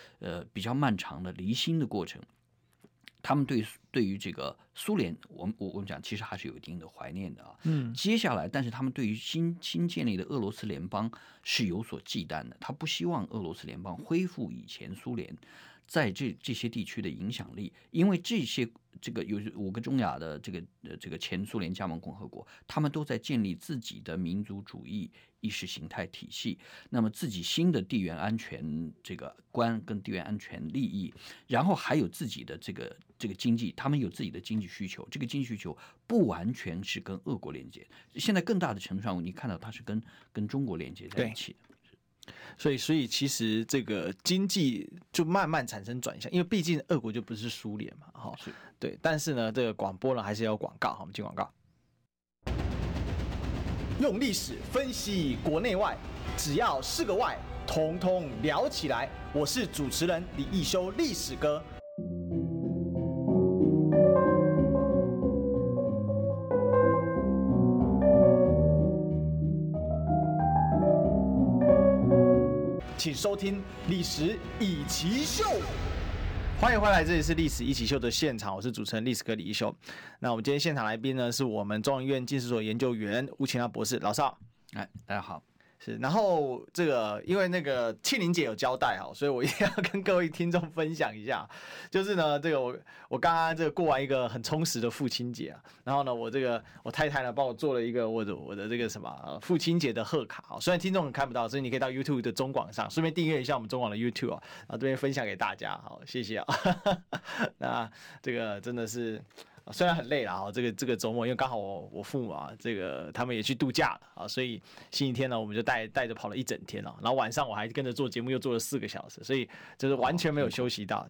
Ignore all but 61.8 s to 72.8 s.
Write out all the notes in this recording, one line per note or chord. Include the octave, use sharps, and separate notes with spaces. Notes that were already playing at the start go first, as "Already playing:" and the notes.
Already playing: D5
F2
C3 E3
F2
C3 E3
F#2
D#3 F#3
F#2 D5
C#5
C5
D#3 F#3 C#5
C#2 C#5
C5
C#5
B2 F#3
C5
C#2 B4
B2 F#3 C5
C#5
G#2 C5
C#5
E3
C5
G#2 B4
C#5
C5
E3
C5
C2
B2 F#3
C2
D5
B2 F#3
C#5
D#2 D5
D#3 F#3
D#2
D#3 F#3
D#2 D#5
E5
D#3 F#3 F5
F5
D#2 G5
G#5
D#3 F#3 E5
D5
D#5
C2
B2 F#3
D5
C2 C#5
B2 F#3
C#5
D2
F3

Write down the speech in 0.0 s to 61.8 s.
呃比较漫长的离心的过程。他们对对于这个苏联，我们我我们讲，其实还是有一定的怀念的啊。嗯，接下来，但是他们对于新新建立的俄罗斯联邦是有所忌惮的，他不希望俄罗斯联邦恢复以前苏联。在这这些地区的影响力，因为这些这个有五个中亚的这个呃这个前苏联加盟共和国，他们都在建立自己的民族主义意识形态体系，那么自己新的地缘安全这个观跟地缘安全利益，然后还有自己的这个这个经济，他们有自己的经济需求，这个经济需求不完全是跟俄国连接，现在更大的程度上，你看到它是跟跟中国连接在一起。所以，所以其实这个经济就慢慢产生转向，因为毕竟俄国就不是苏联嘛，哈，是对。但是呢，这个广播呢还是要广告，好，我们进广告。用历史分析国内外，只要是个“外”，统统聊起来。我是主持人李易修，历史哥，